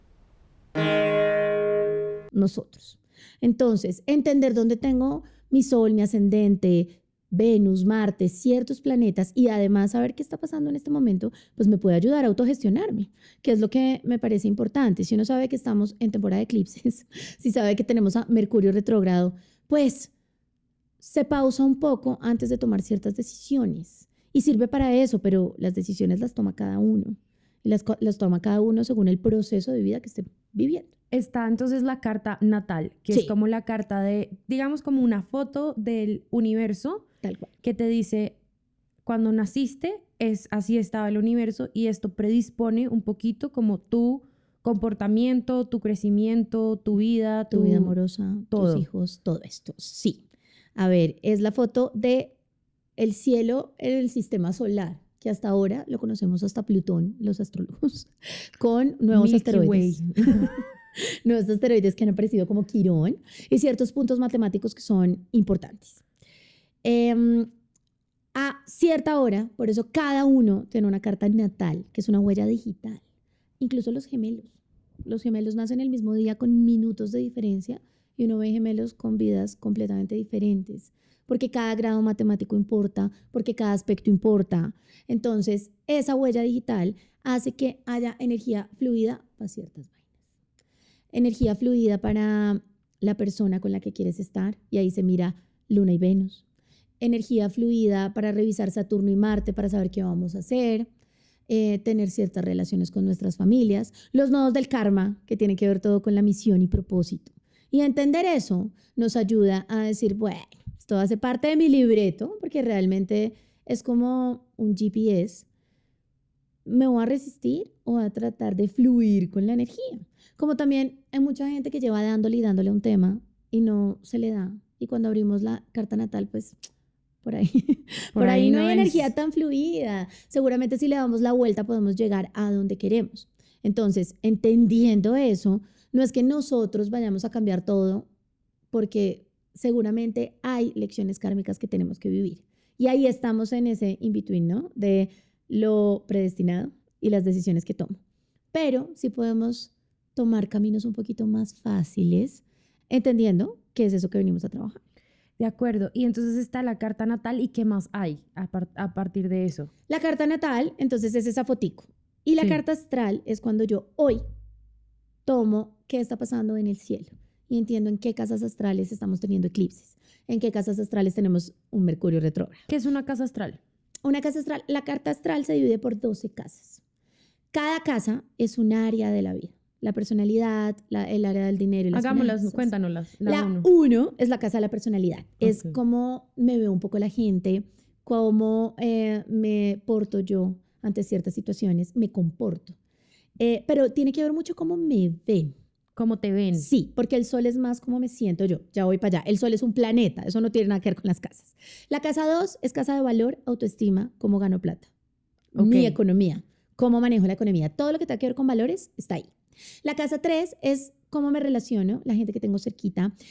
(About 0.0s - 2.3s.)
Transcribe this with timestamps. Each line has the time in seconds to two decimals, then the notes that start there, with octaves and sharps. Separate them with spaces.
0.75 D#3 G#3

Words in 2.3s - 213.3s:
Nosotros. Entonces, entender dónde tengo mi Sol, mi ascendente, Venus, Marte, ciertos planetas y además saber qué está pasando en este momento, pues me puede ayudar a autogestionarme, que es lo que me parece importante. Si uno sabe que estamos en temporada de eclipses, si sabe que tenemos a Mercurio retrógrado, pues se pausa un poco antes de tomar ciertas decisiones. Y sirve para eso, pero las decisiones las toma cada uno. Las, las toma cada uno según el proceso de vida que esté viviendo está entonces la carta natal, que es como la carta de, digamos, como una foto del universo Tal cual. que te dice, cuando naciste, es así estaba el universo y esto predispone un poquito como tu comportamiento, tu crecimiento, tu vida, tu, vida amorosa, tus hijos, todo esto. Sí. A ver, es la foto de el cielo en el sistema solar que hasta ahora lo conocemos hasta Plutón, los astrólogos, con nuevos asteroides. nuevos asteroides que han aparecido como Quirón y ciertos puntos matemáticos que son importantes. Em, a cierta hora, por eso cada uno tiene una carta natal, que es una huella digital. Incluso los gemelos. Los gemelos nacen el mismo día con minutos de diferencia y uno ve gemelos con vidas completamente diferentes, porque cada grado matemático importa, porque cada aspecto importa. Entonces, esa huella digital hace que haya energía fluida para ciertas energía fluida para la persona con la que quieres estar, y ahí se mira Luna y Venus. Energía fluida para revisar Saturno y Marte, para saber qué vamos a hacer, eh, tener ciertas relaciones con nuestras familias, los nodos del karma, que tiene que ver todo con la misión y propósito. Y entender eso nos ayuda a decir, bueno, esto hace parte de mi libreto, porque realmente es como un GPS. ¿Me voy a resistir o a tratar de fluir con la energía? Como también hay mucha gente que lleva dándole y dándole un tema y no se le da Y cuando abrimos la carta natal, pues por ahí, por, ahí, no, hay energía tan fluida. Seguramente si le damos la vuelta podemos llegar a donde queremos. Entonces, entendiendo eso, no es que nosotros vayamos a cambiar todo, porque seguramente hay lecciones kármicas que tenemos que vivir. Y ahí estamos en ese in-between, ¿no? De lo predestinado y las decisiones que tomo. Pero sí podemos tomar caminos un poquito más fáciles, entendiendo que es eso que venimos a trabajar. De acuerdo. Y entonces está la carta natal y qué más hay a, partir de eso. La carta natal, entonces es esa fotico. Y la carta astral es cuando yo hoy tomo qué está pasando en el cielo y entiendo en qué casas astrales estamos teniendo eclipses, en qué casas astrales tenemos un Mercurio retrógrado. ¿Qué es una casa astral? Una casa astral, la carta astral se divide por 12 casas. Cada casa es un área de la vida. La personalidad, el área del dinero y las Hagámoslas, cuéntanoslas. La, uno. es la casa de la personalidad. Es cómo me veo un poco la gente, cómo eh, me porto yo ante ciertas situaciones, me comporto. Eh, pero tiene que ver mucho cómo me ven. ¿Cómo te ven? Sí, porque el sol es más como me siento yo. Ya voy para allá. El sol es un planeta. Eso no tiene nada que ver con las casas. La casa dos es casa de valor, autoestima, cómo gano plata. Mi economía cómo manejo la economía. Todo lo que tenga que ver con valores está ahí. La casa 3 es cómo me relaciono, la gente que tengo cerquita,